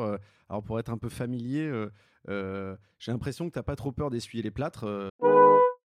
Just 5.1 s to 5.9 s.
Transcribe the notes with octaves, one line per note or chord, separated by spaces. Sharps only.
D#3 G#3 B3 B4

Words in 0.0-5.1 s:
euh, alors pour être un peu familier, euh, j'ai l'impression que tu n'as pas trop peur d'essuyer les plâtres,